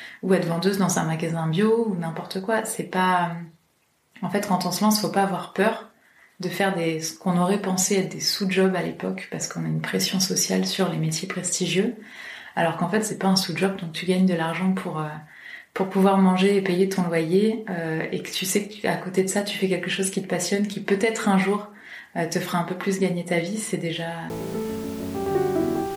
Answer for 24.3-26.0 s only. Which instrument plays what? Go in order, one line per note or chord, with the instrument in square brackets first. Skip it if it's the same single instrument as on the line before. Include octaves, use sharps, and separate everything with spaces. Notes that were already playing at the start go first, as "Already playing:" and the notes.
Already playing: [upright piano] A1 A2 E3 A4
G3
A3 A4
F#2
F#2
F#2
G3 G4
D3 G4
F#4
G3
E4
E2
G4